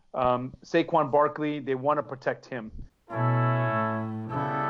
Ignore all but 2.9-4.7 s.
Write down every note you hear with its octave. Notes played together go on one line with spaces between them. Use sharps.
B2 A3 C#4 E4 A4
A2
C#3 G3 B3 E4 A4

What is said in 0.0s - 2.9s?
um, Saquon Barkley, they want to protect him.